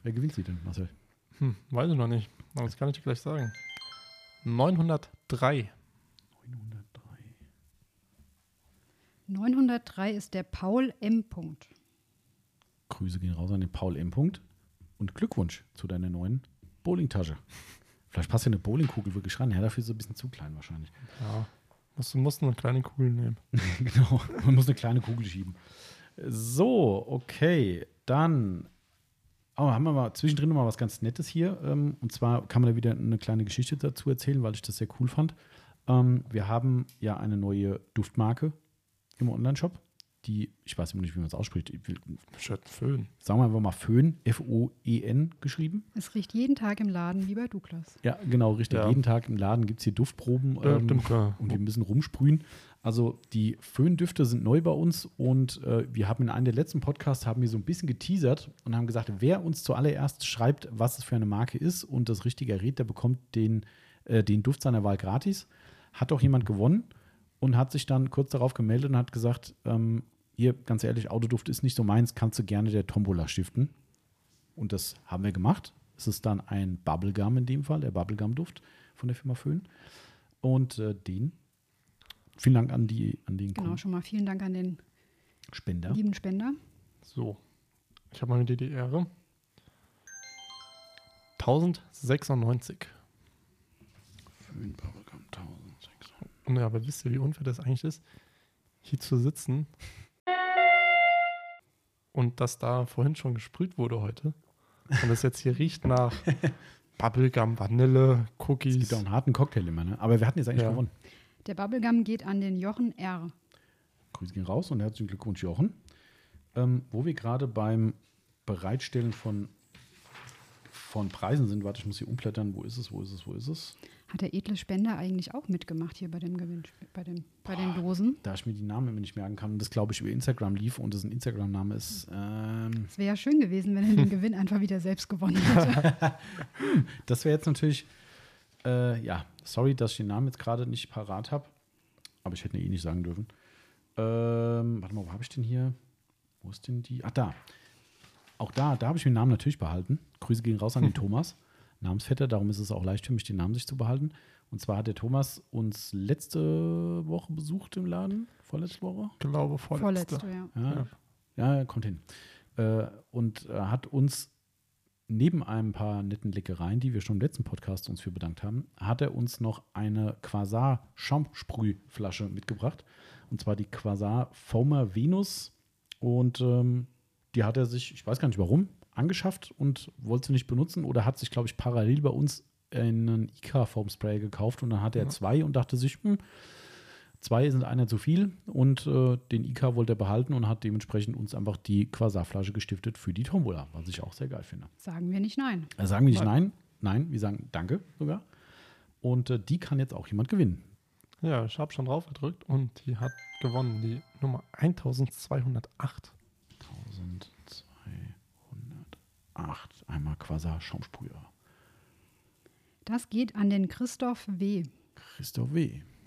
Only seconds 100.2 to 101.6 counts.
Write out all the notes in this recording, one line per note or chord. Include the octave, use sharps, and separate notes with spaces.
F#4
F5